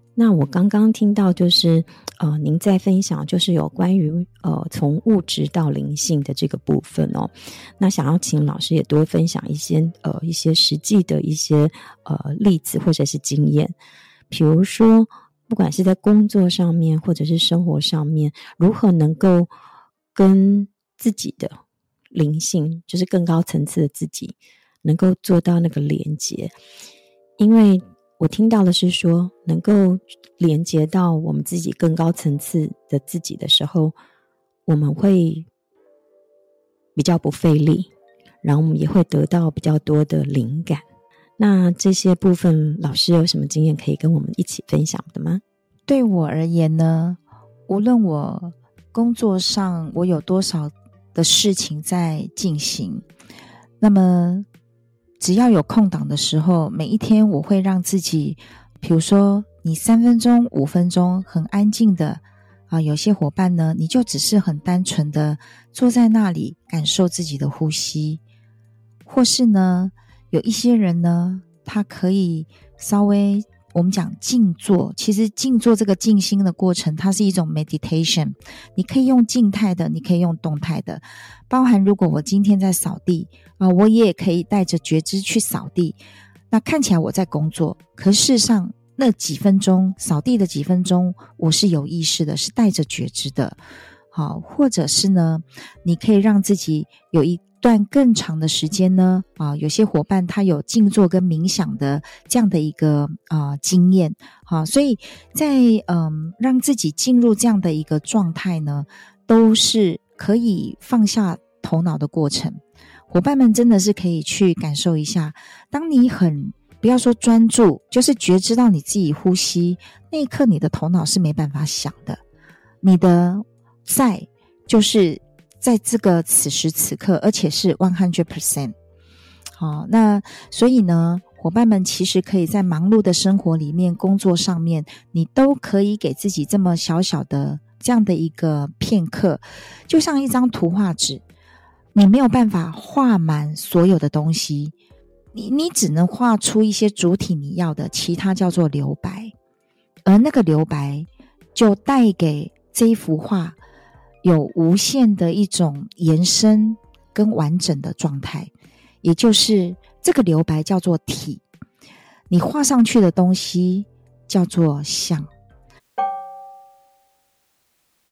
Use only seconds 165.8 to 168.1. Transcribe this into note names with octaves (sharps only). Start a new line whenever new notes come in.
C#5 G5 D6